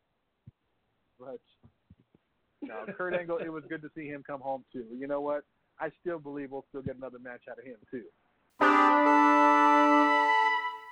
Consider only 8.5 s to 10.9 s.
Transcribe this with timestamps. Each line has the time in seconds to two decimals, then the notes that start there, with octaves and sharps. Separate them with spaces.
8.61 C4 D4 G4 G#4 B5
9.05 A4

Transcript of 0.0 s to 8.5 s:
But no, Kurt Angle. It was good to see him come home too. You know what? I still believe we'll still get another match out of him too.